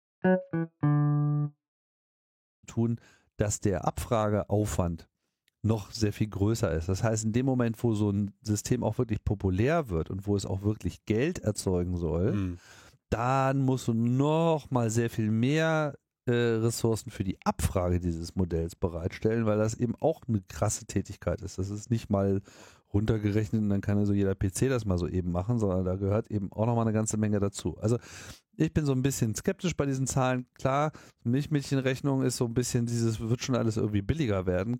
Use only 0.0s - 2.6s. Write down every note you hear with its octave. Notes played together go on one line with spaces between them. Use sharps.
F#3
E3
D3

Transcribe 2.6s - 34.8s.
tun, dass der Abfrageaufwand noch sehr viel größer ist. Das heißt, in dem Moment, wo so ein System auch wirklich populär wird und wo es auch wirklich Geld erzeugen soll, mhm. Dann musst du noch mal sehr viel mehr äh, Ressourcen für die Abfrage dieses Modells bereitstellen, weil das eben auch eine krasse Tätigkeit ist. Das ist nicht mal runtergerechnet und dann kann also jeder PC das mal so eben machen, sondern da gehört eben auch noch mal eine ganze Menge dazu. Also ich bin so ein bisschen skeptisch bei diesen Zahlen. Klar, Milchmädchenrechnung ist so ein bisschen dieses, wird schon alles irgendwie billiger werden.